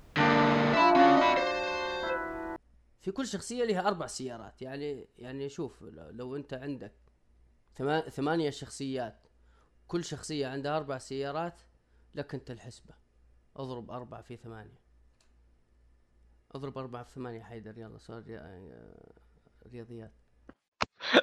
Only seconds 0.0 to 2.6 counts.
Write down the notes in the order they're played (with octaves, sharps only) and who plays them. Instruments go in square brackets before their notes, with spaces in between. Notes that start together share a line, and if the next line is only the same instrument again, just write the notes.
[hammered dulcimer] G2 D4 G5 [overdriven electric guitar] D3 A#3
[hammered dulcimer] F3 [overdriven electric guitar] E5 B5
[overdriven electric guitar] C#4 F5 [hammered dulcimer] F#4 D5
[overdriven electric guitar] D#5 B5
C5
[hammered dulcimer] E4 B4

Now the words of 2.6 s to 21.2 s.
في كل شخصية لها أربع سيارات. يعني يعني شوف لو أنت عندك ثما- ثمانية شخصيات كل شخصية عندها أربع سيارات لك أنت الحسبة. اضرب أربعة في ثمانية. اضرب أربعة في ثمانية حيدر. يلا سؤال ري- رياضيات.